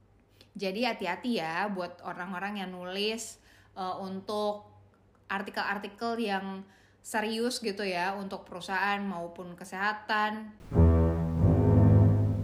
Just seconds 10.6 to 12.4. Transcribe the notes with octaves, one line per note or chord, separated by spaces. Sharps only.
E2
G#1 E2